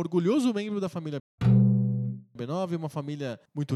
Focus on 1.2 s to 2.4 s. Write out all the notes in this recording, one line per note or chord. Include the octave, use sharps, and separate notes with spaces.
B2 G3